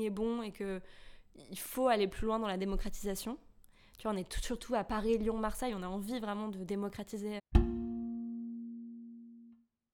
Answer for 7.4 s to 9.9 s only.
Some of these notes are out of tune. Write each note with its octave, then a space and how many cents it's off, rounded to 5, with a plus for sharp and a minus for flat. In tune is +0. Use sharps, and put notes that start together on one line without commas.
A#3 +5 F4 +0